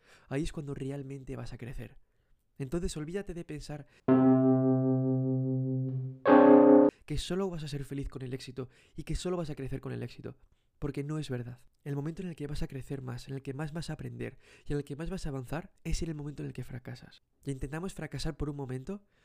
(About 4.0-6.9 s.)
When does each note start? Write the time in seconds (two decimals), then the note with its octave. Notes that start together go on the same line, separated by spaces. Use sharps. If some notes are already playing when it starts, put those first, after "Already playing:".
4.08 C3
6.26 C4 D4 G#4 C5 C#5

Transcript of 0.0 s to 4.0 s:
Ahí es cuando realmente vas a crecer. Entonces olvídate de pensar